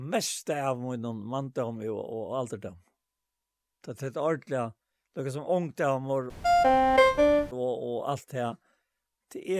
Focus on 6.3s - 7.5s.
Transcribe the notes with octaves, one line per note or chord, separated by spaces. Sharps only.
F5
C4
C5
D4